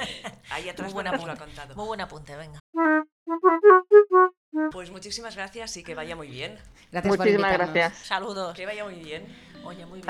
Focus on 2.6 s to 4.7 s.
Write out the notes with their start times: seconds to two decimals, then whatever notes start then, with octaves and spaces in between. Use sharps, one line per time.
2.74 E4
2.84 D#4
3.27 E4
3.42 F#4
3.48 E4
3.62 G#4
3.69 F#4
3.91 G#4
4.10 F#4
4.53 D#4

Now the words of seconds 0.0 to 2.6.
ahí atrás Muy buen porque nos lo ha contado. Muy buen apunte, venga.